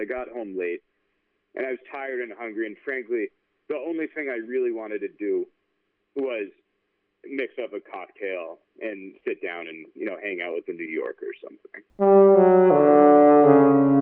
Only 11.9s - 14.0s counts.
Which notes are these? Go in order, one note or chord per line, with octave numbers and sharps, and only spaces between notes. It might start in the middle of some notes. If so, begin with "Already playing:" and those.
G3
F#3
D3
C#3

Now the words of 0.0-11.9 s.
i got home late and I was tired and hungry. And frankly, the only thing I really wanted to do was mix up a cocktail and sit down and you know hang out with a New Yorker or something.